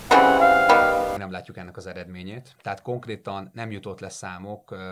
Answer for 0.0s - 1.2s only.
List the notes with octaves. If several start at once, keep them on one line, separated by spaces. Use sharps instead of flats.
C#3 E3 G3 C4 F#5
F5
D#3 G3 B3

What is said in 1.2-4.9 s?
nem látjuk ennek az eredményét. Tehát konkrétan nem jutott le számok,